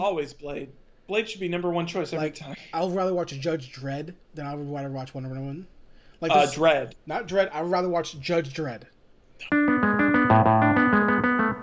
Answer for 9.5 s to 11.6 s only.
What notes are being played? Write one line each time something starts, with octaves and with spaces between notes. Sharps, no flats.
D4
B3
G#3
D4
B3
A2
A2
D4
B3
G#3
B3
B3
A3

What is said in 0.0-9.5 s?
Always Blade. Blade should be number one choice every like time. I would rather watch Judge Dredd than I would rather watch Wonder Woman. Like Uh, this- Dread. not Dredd. I would rather watch Judge Dredd